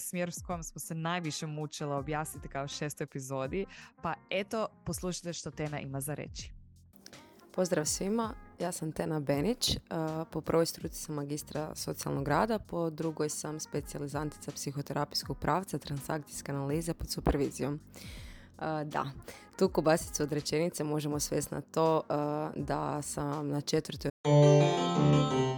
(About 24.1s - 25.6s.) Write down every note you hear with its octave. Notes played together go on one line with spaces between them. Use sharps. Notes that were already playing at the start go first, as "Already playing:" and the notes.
D3
G4
F3
C4
D2
C4
C3